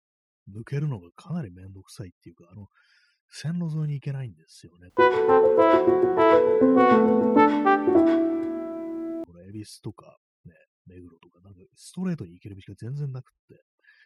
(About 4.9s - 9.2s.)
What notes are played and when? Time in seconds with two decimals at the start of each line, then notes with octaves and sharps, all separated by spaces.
4.98 F#4 B4
5.13 A4
5.28 C4 A4
5.43 C5
5.58 E4 C5
5.73 F#4
5.87 F#4
6.03 F#4
6.17 E4 A4
6.32 B4
6.46 A4
6.61 C4
6.76 B3 F#4
6.91 A3
7.06 B3
7.21 A3
7.36 D4 A4
7.65 G4
7.87 F#4
7.95 E4